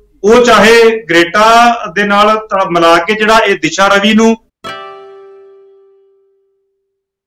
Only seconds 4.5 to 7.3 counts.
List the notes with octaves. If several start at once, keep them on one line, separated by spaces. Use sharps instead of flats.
G4 D5 E5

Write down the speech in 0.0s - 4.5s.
ਉਹ ਚਾਹੇ ਗ੍ਰੇਟਾ ਦੇ ਨਾਲ ਤਾਂ ਮਿਲਾ ਕੇ ਜਿਹੜਾ ਇਹ ਦਿਸ਼ਾ ਰਵੀ ਨੂੰ